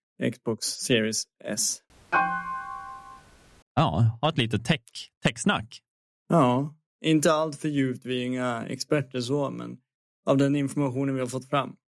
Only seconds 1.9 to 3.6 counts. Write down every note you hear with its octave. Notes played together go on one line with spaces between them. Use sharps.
G5 C6 C#6 F#6 G6 D#7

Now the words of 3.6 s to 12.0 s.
Ja, ha ett litet tech, tech-snack. Ja, inte allt för djupt, vi är inga experter så, men av den informationen vi har fått fram